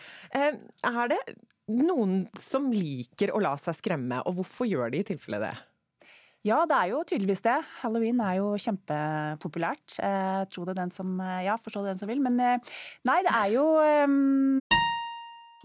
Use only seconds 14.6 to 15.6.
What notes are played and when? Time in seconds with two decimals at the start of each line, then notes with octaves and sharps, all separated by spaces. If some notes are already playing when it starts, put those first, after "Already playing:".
14.71 A#5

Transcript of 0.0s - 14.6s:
Eh, Er det noen som liker å la seg skremme, og hvorfor gjør de i tilfelle det? Ja, det er jo tydeligvis det. Halloween er jo kjempepopulært. Eh, tro det den som Ja, forstå det den som vil. Men eh, nei, det er jo eh,